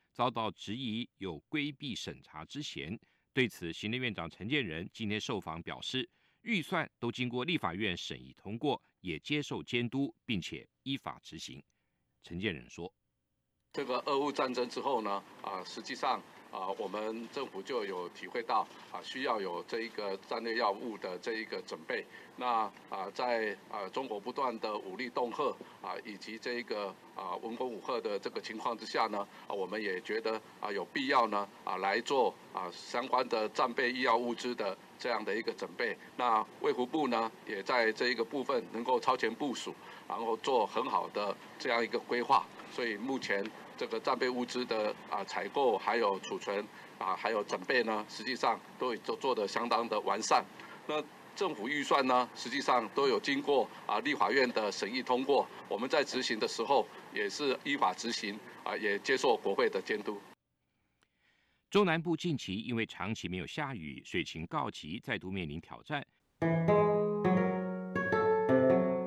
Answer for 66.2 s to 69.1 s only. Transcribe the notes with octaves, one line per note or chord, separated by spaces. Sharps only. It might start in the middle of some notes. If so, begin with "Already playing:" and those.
E3
G#3
F#3
A#4
C#5
A4
C3
F#3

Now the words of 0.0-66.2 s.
遭到质疑有规避审查之嫌。对此，行政院长陈建仁今天受访表示，预算都经过立法院审议通过，也接受监督，并且依法执行。陈建仁说：“这个俄乌战争之后呢，啊，实际上。”啊，我们政府就有体会到啊，需要有这一个战略药物的这一个准备。那啊，在啊中国不断的武力恫吓啊，以及这一个啊文攻武吓的这个情况之下呢，啊，我们也觉得啊有必要呢啊来做啊相关的战备医药物资的这样的一个准备。那卫福部呢，也在这一个部分能够超前部署，然后做很好的这样一个规划。所以目前。这个战备物资的啊采购，还有储存啊，还有准备呢，实际上都都做得相当的完善。那政府预算呢，实际上都有经过啊立法院的审议通过。我们在执行的时候也是依法执行啊，也接受国会的监督。中南部近期因为长期没有下雨，水情告急，再度面临挑战。